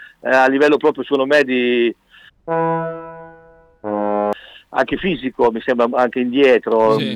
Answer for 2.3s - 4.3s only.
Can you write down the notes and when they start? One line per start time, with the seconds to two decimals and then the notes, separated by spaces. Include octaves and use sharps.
2.48 E3
3.85 G#2